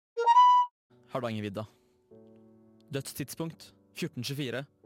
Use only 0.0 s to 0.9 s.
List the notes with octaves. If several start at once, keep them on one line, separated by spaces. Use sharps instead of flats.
A#4
A#5
B5